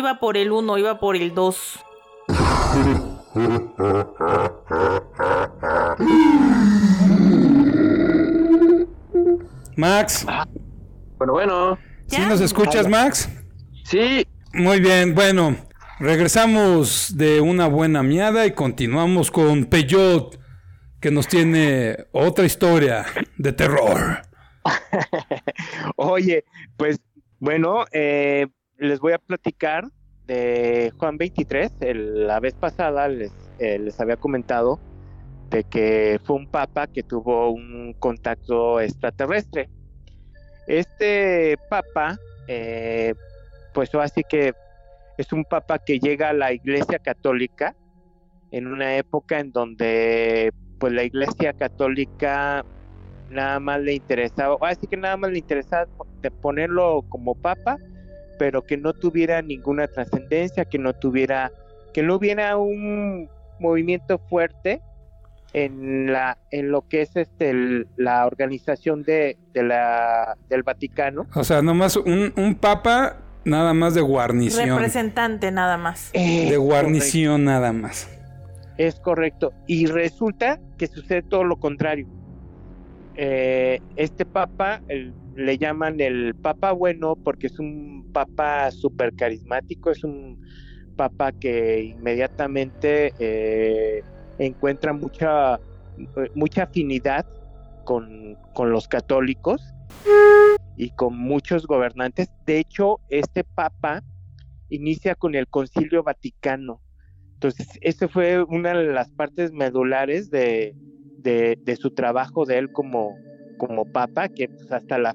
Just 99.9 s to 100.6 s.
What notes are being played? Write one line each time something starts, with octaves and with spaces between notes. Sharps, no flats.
G#4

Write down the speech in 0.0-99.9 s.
iba por el 1, iba por el 2. Max, Bueno, bueno, ¿sí ¿Ya? nos escuchas, Max? sí, Muy bien, bueno, regresamos de una buena miada y continuamos con Peyot, que nos tiene otra historia de terror. Oye, pues bueno, eh, les voy a platicar de Juan 23. El- la vez pasada les, eh, les había comentado de que fue un papa que tuvo un contacto extraterrestre. Este papa, eh, pues así que es un papa que llega a la iglesia católica en una época en donde pues la iglesia católica nada más le interesaba, así que nada más le interesaba ponerlo como papa, pero que no tuviera ninguna trascendencia, que no tuviera, que no hubiera un movimiento fuerte en la, en lo que es este la organización de, de la del Vaticano. O sea, nomás un, un papa, nada más de guarnición. Representante nada más. Es De guarnición nada más. es correcto. Y resulta que sucede todo lo contrario. Eh, este papa el- le llaman el papa bueno porque es un papa súper carismático, es un papa que inmediatamente eh, encuentra mucha, mucha afinidad con, con los católicos